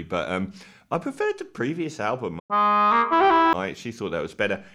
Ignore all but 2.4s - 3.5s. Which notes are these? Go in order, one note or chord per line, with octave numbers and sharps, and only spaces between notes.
G#3
A#3
E4
G4
E4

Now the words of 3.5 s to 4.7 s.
I actually thought that was better.